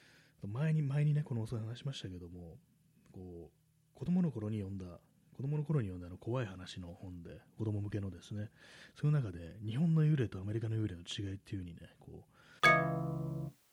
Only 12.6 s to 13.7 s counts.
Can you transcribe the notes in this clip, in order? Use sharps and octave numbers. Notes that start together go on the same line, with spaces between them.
C#2 E3 D#5 D#6 G#6 C#7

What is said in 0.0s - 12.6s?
前に、前にね、このお話しましたけども、こう、子供の頃に読んだ子供の頃に読んだの怖い話の本で、子供向けのですね、その中で日本の幽霊とアメリカの幽霊の違いっていう風にね、こ